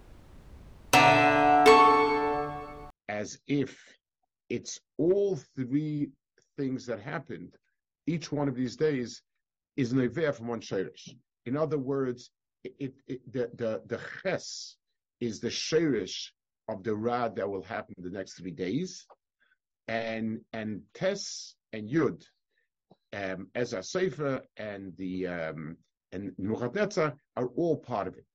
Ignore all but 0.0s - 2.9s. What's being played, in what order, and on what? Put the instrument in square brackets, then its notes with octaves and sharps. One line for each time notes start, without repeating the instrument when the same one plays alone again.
[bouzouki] D3 [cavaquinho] E5 A#5
[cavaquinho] A4 C#6